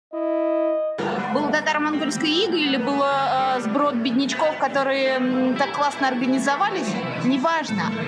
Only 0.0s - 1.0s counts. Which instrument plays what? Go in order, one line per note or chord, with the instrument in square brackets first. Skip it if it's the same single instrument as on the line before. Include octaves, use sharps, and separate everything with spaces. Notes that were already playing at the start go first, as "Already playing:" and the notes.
[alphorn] E4 [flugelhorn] D#5